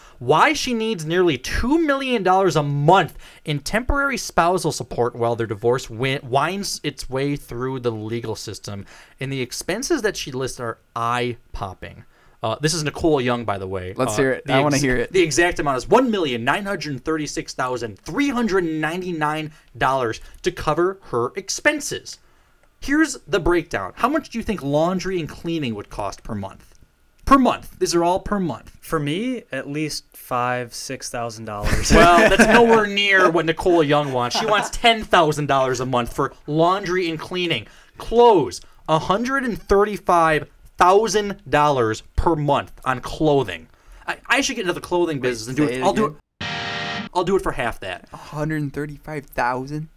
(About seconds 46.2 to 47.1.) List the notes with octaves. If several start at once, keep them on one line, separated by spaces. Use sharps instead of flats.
G3 A#3